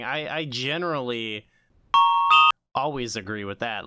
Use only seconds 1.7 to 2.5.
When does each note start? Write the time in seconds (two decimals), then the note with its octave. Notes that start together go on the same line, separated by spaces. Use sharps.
1.94 A#5 C#6
2.31 D#6 E7 F7 G7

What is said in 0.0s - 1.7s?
I I generally